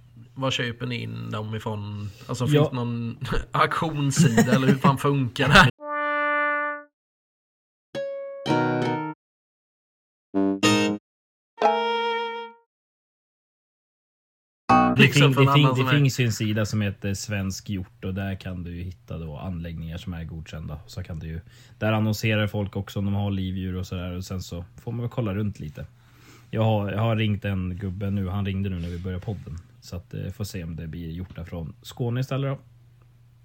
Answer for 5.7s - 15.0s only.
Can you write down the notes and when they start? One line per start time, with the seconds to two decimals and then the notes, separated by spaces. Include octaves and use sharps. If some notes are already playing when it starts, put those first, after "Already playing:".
5.81 D4
7.95 C#5
8.46 B2 D#3 A#4 G5
8.82 A4 A#4
10.35 G2
10.63 G#2 D#4 A#4 A5
11.62 A3 A#4 E5 G#5
14.69 B1 F#4 G5 D#6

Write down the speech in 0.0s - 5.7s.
vad köper ni in dem ifrån? Alltså finns Ja. det någon auktionssida eller hur fan funkar det här?